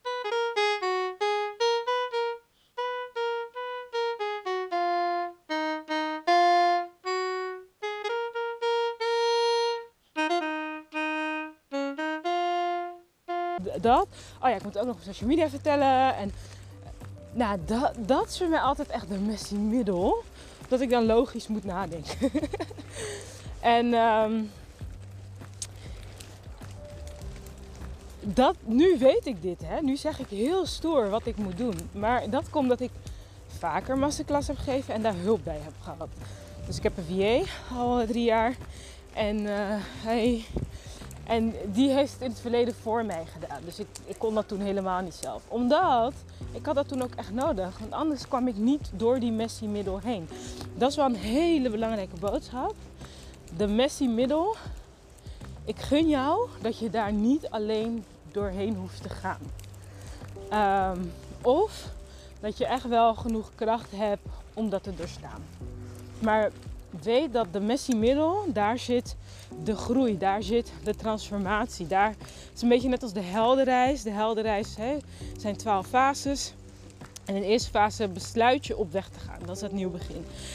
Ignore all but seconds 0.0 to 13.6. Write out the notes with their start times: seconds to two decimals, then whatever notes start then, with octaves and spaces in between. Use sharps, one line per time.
0.06 B4
0.25 G#4
0.32 A#4
0.57 G#4
0.82 F#4
1.21 G#4
1.61 A#4
1.87 B4
2.13 A#4
2.78 B4
3.16 A#4
3.55 B4
3.94 A#4
4.20 G#4
4.46 F#4
4.72 F4
5.50 D#4
5.90 D#4
6.28 F4
7.06 F#4
7.83 G#4
8.04 G#4
8.09 A#4
8.35 A#4
8.62 A#4
9.01 A#4
10.17 D#4
10.30 F4
10.41 D#4
10.94 D#4
11.73 C#4
11.98 D#4
12.25 F4
13.29 F4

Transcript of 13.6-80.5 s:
dat. Oh ja, ik moet ook nog op social media vertellen. En nou, dat, dat is voor mij altijd echt een messy middel dat ik dan logisch moet nadenken. en um, dat, nu weet ik dit. Hè? Nu zeg ik heel stoer wat ik moet doen. Maar dat komt dat ik vaker masterclass heb gegeven en daar hulp bij heb gehad. Dus ik heb een VA al drie jaar. En hij en die heeft het in het verleden voor mij gedaan. Dus ik, ik kon dat toen helemaal niet zelf. Omdat ik had dat toen ook echt nodig. Want anders kwam ik niet door die messy middel heen. Dat is wel een hele belangrijke boodschap. De messy middel. Ik gun jou dat je daar niet alleen doorheen hoeft te gaan. Ehm, of dat je echt wel genoeg kracht hebt om dat te doorstaan. Maar weet dat de messy middel, daar zit de groei, daar zit de transformatie. Daar, het is een beetje net als de heldenreis. De heldenreis hè, zijn twaalf fases. En in de eerste fase besluit je op weg te gaan. Dat is het nieuw begin.